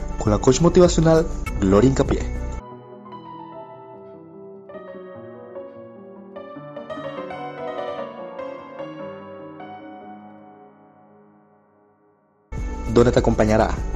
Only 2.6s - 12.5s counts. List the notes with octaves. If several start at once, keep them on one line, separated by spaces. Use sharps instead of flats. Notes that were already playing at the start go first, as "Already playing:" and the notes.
Already playing: B2 G#3 B5
B2
G#3
C6
E3 B5
A#5
E3
A5
C3 E5
C3
G2
E3
G3
G3
D5
F#3 D#5
C#5
F#3
A#2
B3
C#4 C#5
A#2
G3
G3
C#4 D5
D3
A#3 D5
D#5
D3
C#5
F#3 C5
F#5
B3
B3 E5
D#5
B3 D5
D5
A#3 C#5
F3
C#4 C5
C#4
D#3 C#5
G2
G2
D#3
G#2 F#5
C#4
G#3